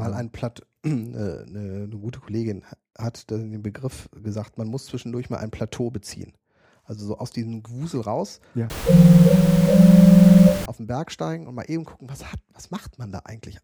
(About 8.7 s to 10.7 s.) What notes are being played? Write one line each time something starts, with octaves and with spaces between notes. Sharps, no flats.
D#3 F3
E3 F#3
F3 G3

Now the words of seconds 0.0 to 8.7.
Mal ein Platt, äh, eine, eine gute Kollegin hat den Begriff gesagt, man muss zwischendurch mal ein Plateau beziehen. Also so aus diesem Gewusel raus, ja.